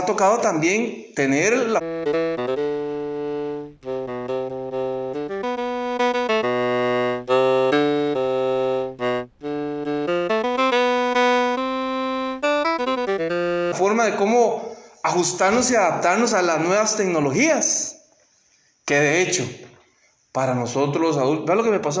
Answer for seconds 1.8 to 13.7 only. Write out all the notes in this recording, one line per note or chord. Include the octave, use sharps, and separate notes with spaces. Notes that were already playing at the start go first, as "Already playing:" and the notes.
Already playing: E3
D3
E3
B2
C3
D3
C3
B2
C3
C3
C3
D3
G3
B3
B3
B3
B3
A3
B2
C3
D3
C3
B2
D3
D3
F3
A3
B3
C4
B3
B3
C4
D4
E4
B3
C4
B3
G3
E3
F3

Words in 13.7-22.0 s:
forma de cómo ajustarnos y adaptarnos a las nuevas tecnologías. Que de hecho, para nosotros los adultos, ¿ves lo que me pasó